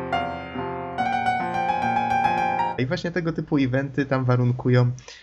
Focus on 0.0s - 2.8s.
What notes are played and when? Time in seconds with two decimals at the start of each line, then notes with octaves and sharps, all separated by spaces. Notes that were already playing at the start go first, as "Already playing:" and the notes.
Already playing: E2 C3 F3
0.13 E2 F5
0.55 C3 F3
0.98 A#2 F#5
1.06 G5
1.12 F#5
1.26 F#5
1.40 F3
1.54 G5
1.69 G#5
1.82 A#2 G5
1.96 G#5
2.10 G5
2.24 F3 G#5
2.38 G5
2.59 A#5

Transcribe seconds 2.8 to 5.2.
I właśnie tego typu eventy tam warunkują,